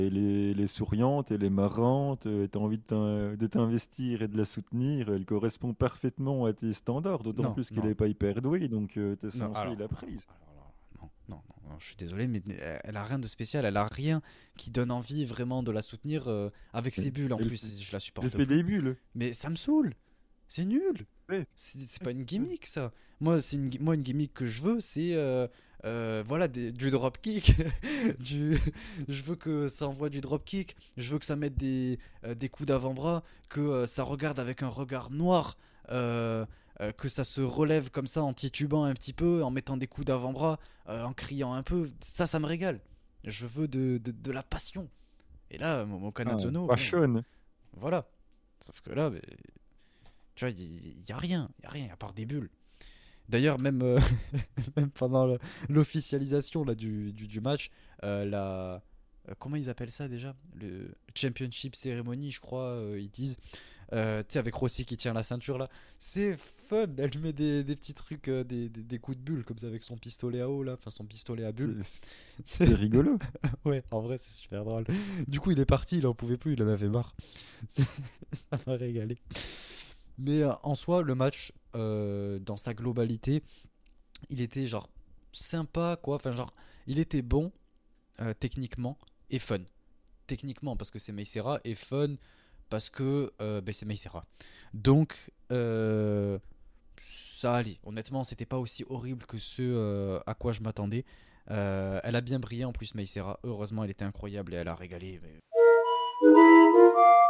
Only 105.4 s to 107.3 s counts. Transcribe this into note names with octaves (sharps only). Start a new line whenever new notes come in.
A#4 E5
B5
D#4 G#4 B4
E4 G#4 A#5 B5
F4 A#4
F5 D6